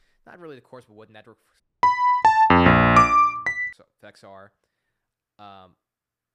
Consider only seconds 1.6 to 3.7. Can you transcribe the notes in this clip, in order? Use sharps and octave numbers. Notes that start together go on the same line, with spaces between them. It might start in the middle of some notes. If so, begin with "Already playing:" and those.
B5
A5
F2
A#1
D6
B6